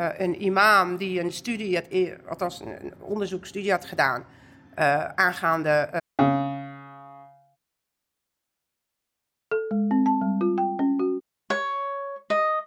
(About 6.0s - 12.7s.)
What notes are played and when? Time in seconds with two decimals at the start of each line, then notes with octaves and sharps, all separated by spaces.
6.19 C#3
9.51 A4
9.71 G#3
9.91 C4
10.06 A5
10.21 G3
10.41 F4
10.58 G5
10.79 C#4
10.99 F#4
11.50 C#5
12.30 D#5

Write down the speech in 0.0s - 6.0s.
een imam die een studie had, althans een onderzoekstudie had gedaan. Uh, aangaande